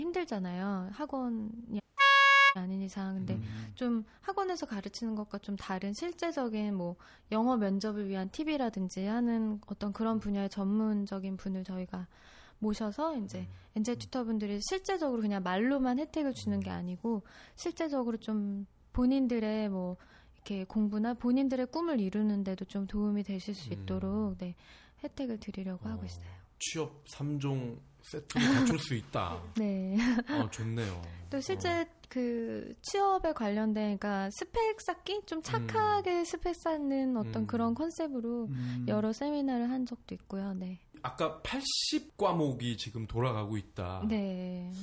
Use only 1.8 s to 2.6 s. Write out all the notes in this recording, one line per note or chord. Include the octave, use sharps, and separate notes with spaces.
C#5